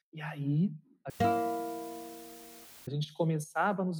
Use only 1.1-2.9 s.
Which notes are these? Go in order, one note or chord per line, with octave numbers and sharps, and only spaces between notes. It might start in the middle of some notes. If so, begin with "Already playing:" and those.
A#3 E4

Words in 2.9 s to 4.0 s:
gente começava nos